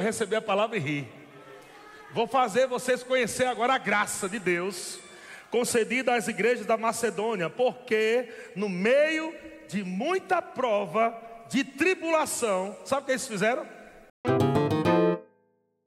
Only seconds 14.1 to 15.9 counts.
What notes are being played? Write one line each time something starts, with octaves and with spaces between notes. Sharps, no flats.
C3 B3 E4 G4
C#3
A2 D3 F3 A3
D#3
F3 B3 E4 A4 C5 D#5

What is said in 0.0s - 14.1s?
receber a palavra e rir. Vou fazer vocês conhecer agora a graça de Deus concedida às igrejas da Macedônia, porque no meio de muita prova, de tribulação, sabe o que eles fizeram?